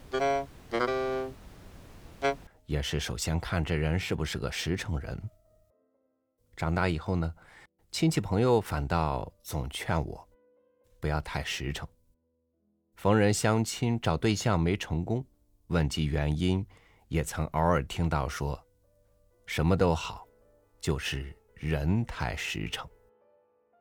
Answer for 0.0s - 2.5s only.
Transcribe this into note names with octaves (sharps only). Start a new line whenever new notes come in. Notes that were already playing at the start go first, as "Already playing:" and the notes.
C3
C#3
A#2
B2
C3
C#3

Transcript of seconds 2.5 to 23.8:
也是首先看这人是不是个实诚人。长大以后呢，亲戚朋友反倒总劝我，不要太实诚。逢人相亲找对象没成功，问及原因，也曾偶尔听到说，什么都好，就是人太实诚。